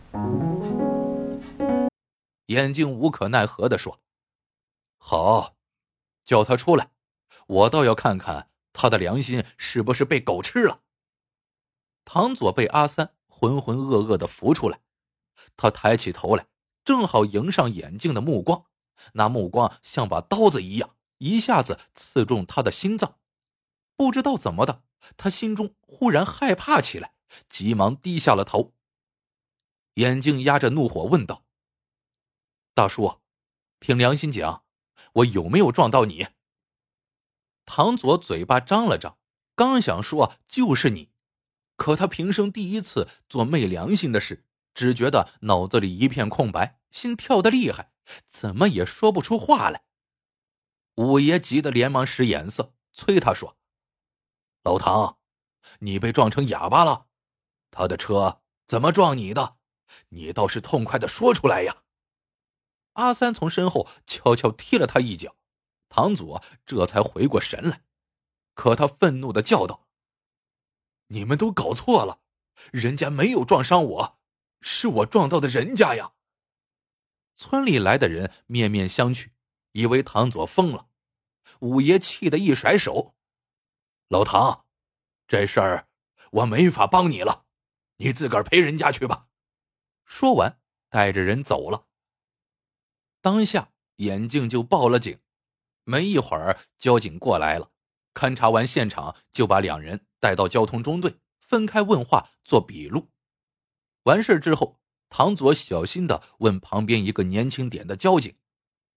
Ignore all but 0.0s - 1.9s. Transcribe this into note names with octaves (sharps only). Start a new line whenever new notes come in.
G#2
B2
C#3
E3
F#3
G#3
B3
C#4
C#4
B3